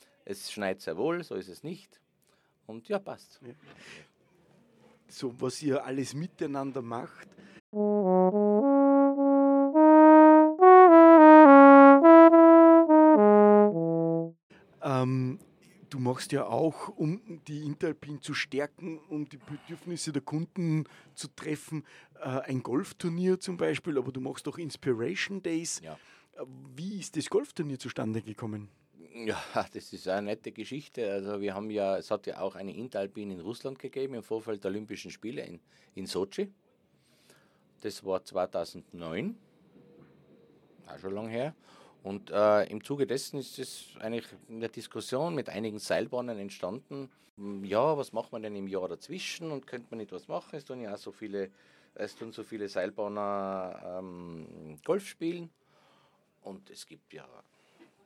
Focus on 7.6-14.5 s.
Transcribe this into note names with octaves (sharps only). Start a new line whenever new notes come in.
G#3
F#3
G#3
C#4
C#4
D#4
F#4
E4
D#4
C#4
E4
E4
D#4
G#3
E3